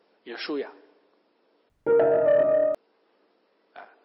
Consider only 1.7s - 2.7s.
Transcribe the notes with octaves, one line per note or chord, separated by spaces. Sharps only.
A#4
E5
D#5
D5
D#5